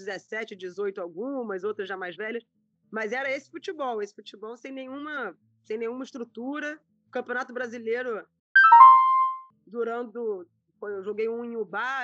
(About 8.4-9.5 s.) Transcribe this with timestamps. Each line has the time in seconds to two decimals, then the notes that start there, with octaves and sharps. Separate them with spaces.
8.55 G6
8.64 E6
8.72 A#5
8.80 C6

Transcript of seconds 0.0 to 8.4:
17, 18 algumas, outras já mais velhas, mas era esse futebol, esse futebol sem nenhuma, sem nenhuma estrutura, o Campeonato Brasileiro